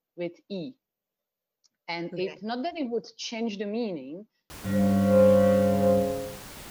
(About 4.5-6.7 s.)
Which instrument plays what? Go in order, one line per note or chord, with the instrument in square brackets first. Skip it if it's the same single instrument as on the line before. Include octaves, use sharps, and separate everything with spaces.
[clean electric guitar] G2 [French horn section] C#3 C5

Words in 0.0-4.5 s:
with e. And Okay. it not that it would change the meaning,